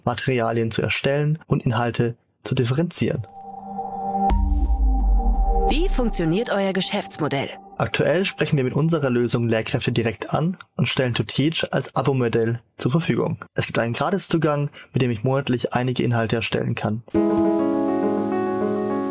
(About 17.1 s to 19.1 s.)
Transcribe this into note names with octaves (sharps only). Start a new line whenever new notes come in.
G#3 E4
G#3
E4
G#3
C#4
C#4
F#4
G#3
G#3
F#4
C#4
G#3
F#4
C#4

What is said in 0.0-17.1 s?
Materialien zu erstellen und Inhalte zu differenzieren. Wie funktioniert euer Geschäftsmodell? Aktuell sprechen wir mit unserer Lösung Lehrkräfte direkt an und stellen To Teach als Abo-Modell zur Verfügung. Es gibt einen Gratiszugang, mit dem ich monatlich einige Inhalte erstellen kann.